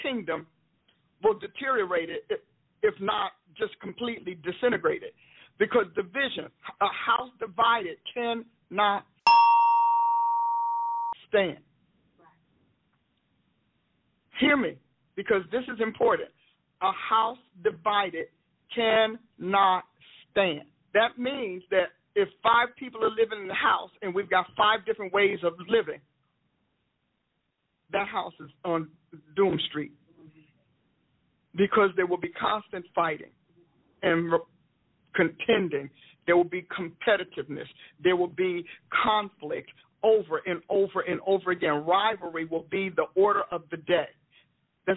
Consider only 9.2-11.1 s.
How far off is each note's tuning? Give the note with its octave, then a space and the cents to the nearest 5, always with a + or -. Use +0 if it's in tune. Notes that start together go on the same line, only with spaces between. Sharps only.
A#5 +0 C#6 +45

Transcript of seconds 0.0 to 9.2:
kingdom will deteriorate it, if not just completely disintegrate it. Because division, a house divided cannot